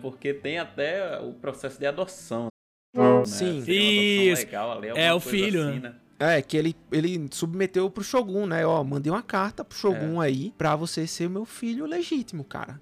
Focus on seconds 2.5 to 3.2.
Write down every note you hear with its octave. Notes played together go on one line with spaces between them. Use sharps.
B2 G#3 B3